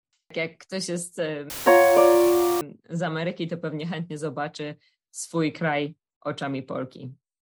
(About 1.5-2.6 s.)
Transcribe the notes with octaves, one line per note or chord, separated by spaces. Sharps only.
F4 C#5 F#5 A#5
D5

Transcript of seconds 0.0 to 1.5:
Jak ktoś jest